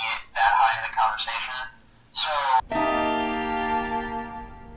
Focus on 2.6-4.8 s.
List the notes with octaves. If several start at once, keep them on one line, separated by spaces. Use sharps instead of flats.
A#3 D#4 G4 E5 F5 A5